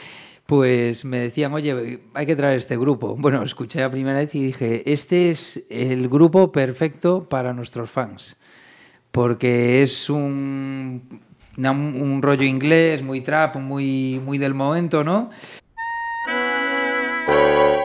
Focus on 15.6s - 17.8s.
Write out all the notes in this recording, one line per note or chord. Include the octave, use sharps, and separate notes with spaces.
A#5
B3 C#4 E4 F#6
D2 C#5 G5 B5